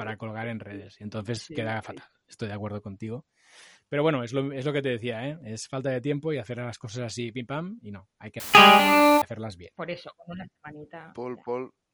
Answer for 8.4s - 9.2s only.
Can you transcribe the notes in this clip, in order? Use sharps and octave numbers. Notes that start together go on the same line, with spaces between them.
G3 G#3 G4 G#4
D4